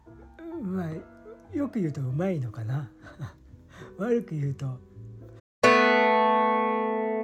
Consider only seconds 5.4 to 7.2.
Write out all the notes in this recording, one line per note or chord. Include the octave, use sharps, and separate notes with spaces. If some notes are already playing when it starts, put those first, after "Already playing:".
A3 B3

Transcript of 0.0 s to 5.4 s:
まあよく言うとうまいのかな。悪く言うと